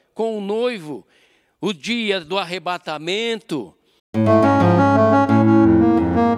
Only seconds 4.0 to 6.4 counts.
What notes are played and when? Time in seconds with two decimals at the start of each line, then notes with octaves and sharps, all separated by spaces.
4.14 A2
4.26 G#2 A3
4.42 G#2 C#4
4.60 G#2 F3
4.77 C#4
4.95 A3
5.11 C#4
5.28 A2 C#4
5.46 C#4
5.63 F2
5.79 A#3
5.96 F2 G#2
6.15 A#3